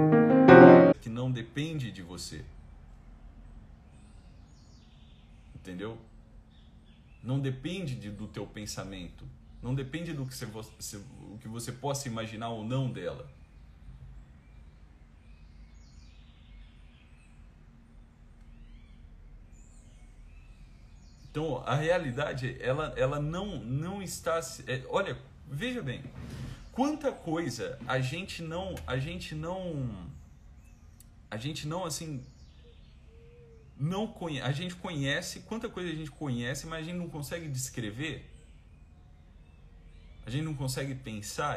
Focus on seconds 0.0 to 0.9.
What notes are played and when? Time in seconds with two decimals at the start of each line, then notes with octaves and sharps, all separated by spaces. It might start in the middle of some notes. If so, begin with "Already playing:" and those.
Already playing: D#3
0.12 A#3
0.30 C4
0.48 C3 F3 C4 C#4 F#4
0.61 C#4
0.67 D#4